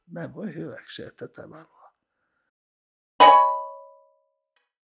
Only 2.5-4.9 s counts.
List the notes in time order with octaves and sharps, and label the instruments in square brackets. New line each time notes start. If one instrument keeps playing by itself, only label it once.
[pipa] C#5 D#5 G#5 B5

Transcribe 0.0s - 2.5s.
Mä en voi hyväksyä tätä valoa.